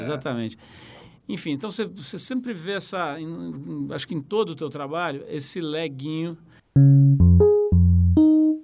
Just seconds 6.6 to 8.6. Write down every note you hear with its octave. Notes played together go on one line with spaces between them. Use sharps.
C#3
F2
G#4
F2
D#4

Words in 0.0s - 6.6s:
exatamente. Enfim, então você, você sempre vê essa, em, acho que em todo o teu trabalho, esse leguinho